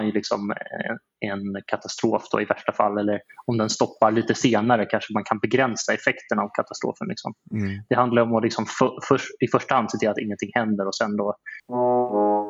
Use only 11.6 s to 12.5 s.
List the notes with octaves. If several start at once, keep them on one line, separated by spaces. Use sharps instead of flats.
B2
G#2